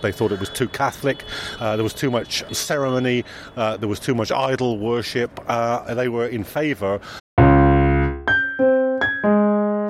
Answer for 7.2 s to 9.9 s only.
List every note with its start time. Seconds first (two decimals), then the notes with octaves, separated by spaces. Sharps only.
7.38 C#2
8.28 G6
8.59 C4
9.01 G#6
9.24 G#3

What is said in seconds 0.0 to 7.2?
They thought it was too Catholic. Uh, there was too much ceremony. Uh, there was too much idol worship. Uh, they were in favour